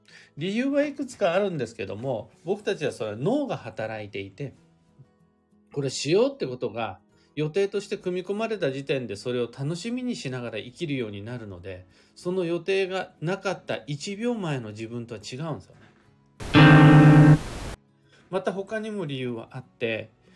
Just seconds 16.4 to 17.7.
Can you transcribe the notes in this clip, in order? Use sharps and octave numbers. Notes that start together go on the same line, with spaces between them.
D3 D#3 C4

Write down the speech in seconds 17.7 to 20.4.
また他にも理由はあって、